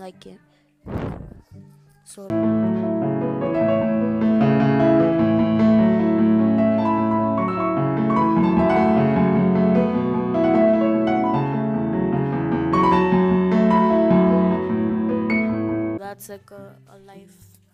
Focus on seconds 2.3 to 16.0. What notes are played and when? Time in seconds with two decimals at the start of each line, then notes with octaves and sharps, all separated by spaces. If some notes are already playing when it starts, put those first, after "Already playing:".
Already playing: A2 E3 E4
2.43 A3
2.62 F#3
2.83 E4
3.02 C#3
3.21 B3
3.41 E3 C#5
3.54 E5
3.61 A2
3.68 C#5
3.81 A2
4.01 B3
4.21 A3
4.41 C#3
4.60 C#3
4.80 E4
5.00 E3
5.19 A2
5.39 A2
5.59 A3
5.79 F#3
5.99 E4
6.18 A2
6.39 C#4
6.58 A3 E5
6.78 E4 A5
6.85 B5
6.98 A2
7.11 B5
7.17 C#4
7.37 F#3 C#6
7.48 E6
7.57 E4 C#6
7.77 C#3
7.97 A3
8.10 C#6
8.16 E3 B5
8.37 F#2
8.43 A5
8.57 F#2 E5
8.70 F#5
8.76 A3
8.96 C#3
9.16 F#2
9.36 F#2
9.55 A3
9.75 B3
9.94 B2
10.14 B2
10.34 E4
10.44 F#5
10.54 A3 E5
10.73 E4
10.81 C#5
10.93 B2
11.07 F#5
11.13 C#4
11.24 B5
11.34 C#3 A5
11.53 A3
11.74 E2
11.93 F#3
12.12 C#3
12.32 E2
12.52 E2
12.73 F#3 C#6
12.83 B5
12.91 F#3 A5
13.12 F#2
13.31 F#2
13.51 A3
13.70 F#3 B5
13.90 E4
14.11 F#2
14.30 B3
14.51 F#3
14.69 A2
14.89 A2
15.09 B3
15.30 A3 C#7
15.49 A2
15.69 A2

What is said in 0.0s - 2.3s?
like it so